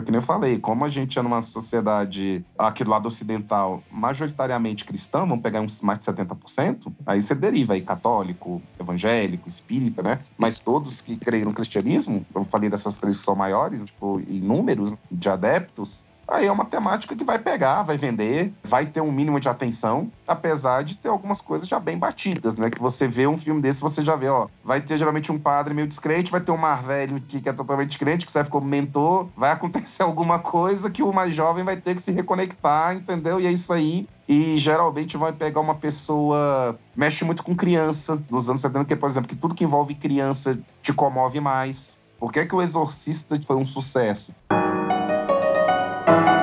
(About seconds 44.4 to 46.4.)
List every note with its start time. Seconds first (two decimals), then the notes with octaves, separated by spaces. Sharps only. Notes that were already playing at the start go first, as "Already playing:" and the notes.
44.50 G#2 D#3 F#3 G#5
44.90 F#5
45.09 D#5
45.29 C#5
45.42 D#5
45.55 D#5
45.68 F#5
46.07 G#2 E3 G#3 E5
46.27 F#5